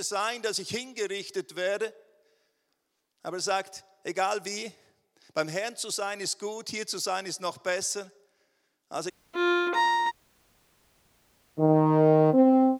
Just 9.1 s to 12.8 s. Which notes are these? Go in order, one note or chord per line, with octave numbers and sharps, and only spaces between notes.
F4
A#5
D#3
C4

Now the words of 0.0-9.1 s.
sein, dass ich hingerichtet werde, aber er sagt, egal wie, beim Herrn zu sein ist gut, hier zu sein ist noch besser. Also